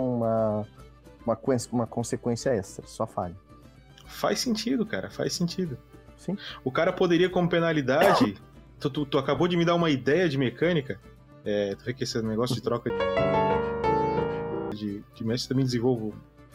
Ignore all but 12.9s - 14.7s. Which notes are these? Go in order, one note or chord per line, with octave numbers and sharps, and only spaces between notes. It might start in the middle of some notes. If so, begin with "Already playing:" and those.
Already playing: G1 A#4
C#5
G2 D3 G3 C#4 E5
A4
D2 A#4
C#3 E3 G3 A4
A1 A#4
E3 G3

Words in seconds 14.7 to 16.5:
de, de mestre também desenvolvo